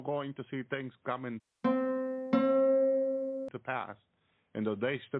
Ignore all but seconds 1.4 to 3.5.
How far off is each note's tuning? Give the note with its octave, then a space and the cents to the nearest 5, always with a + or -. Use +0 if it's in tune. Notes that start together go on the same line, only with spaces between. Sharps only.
C4 -10
C4 +40